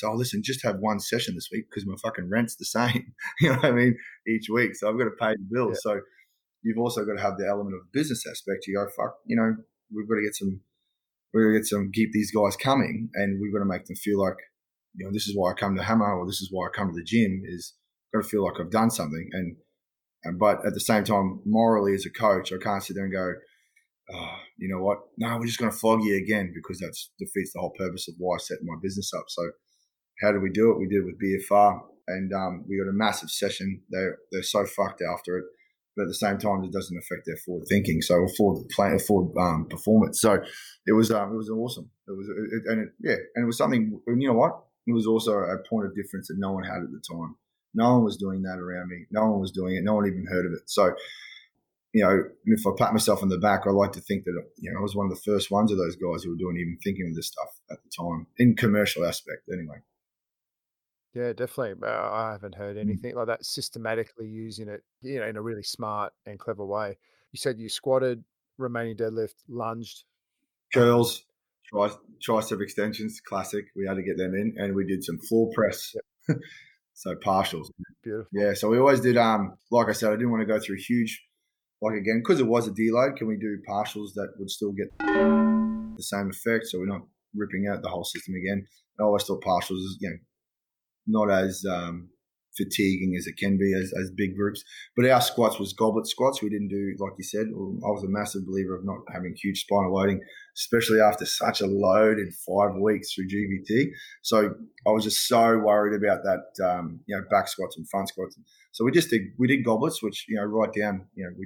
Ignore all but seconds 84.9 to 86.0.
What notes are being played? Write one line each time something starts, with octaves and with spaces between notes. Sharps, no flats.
D#4
G4
A3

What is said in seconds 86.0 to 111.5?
the same effect? So we're not ripping out the whole system again. I always thought partials is, you know, not as um, fatiguing as it can be as, as big groups. But our squats was goblet squats. We didn't do, like you said, I was a massive believer of not having huge spinal loading, especially after such a load in five weeks through GVT. So I was just so worried about that, um, you know, back squats and front squats. So we just did, we did goblets, which, you know, right down, you know, we